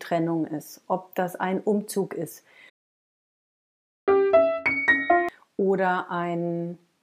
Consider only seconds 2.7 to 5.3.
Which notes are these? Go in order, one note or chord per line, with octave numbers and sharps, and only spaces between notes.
G4
E5
C#7
A#6
F4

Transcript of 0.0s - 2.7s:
Trennung ist, ob das ein Umzug ist